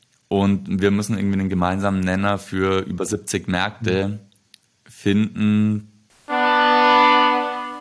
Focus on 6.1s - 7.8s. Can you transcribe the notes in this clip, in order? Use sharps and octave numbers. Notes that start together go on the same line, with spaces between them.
B3 D4